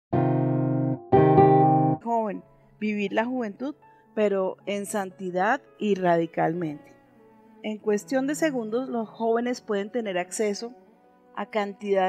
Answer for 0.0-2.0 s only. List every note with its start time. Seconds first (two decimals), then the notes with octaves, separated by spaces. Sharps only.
0.13 C3 D#3 F4
1.12 C3 D#3 G4
1.37 G4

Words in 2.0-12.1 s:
joven, vivir la juventud, pero en santidad y radicalmente. En cuestión de segundos, los jóvenes pueden tener acceso a cantidad